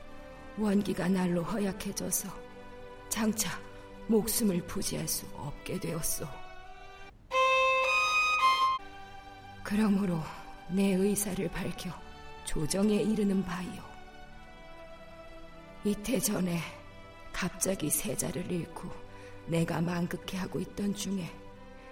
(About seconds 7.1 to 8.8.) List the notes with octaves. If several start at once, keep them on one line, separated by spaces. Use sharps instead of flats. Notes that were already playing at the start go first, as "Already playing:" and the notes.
C5
D#6
C6